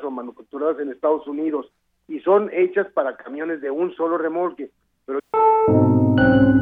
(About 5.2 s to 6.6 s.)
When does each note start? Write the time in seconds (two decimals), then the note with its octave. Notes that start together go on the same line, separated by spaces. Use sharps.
5.34 A4
5.67 G#2 B2 C4 D#4
6.18 B1 G#2 C4 C#4 F#6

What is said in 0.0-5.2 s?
o manufacturadas en Estados Unidos y son hechas para camiones de un solo remolque. Pero